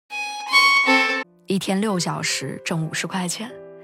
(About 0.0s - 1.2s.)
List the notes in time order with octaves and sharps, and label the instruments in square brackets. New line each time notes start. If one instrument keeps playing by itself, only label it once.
[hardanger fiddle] G#5
C6 C#6
C4 A4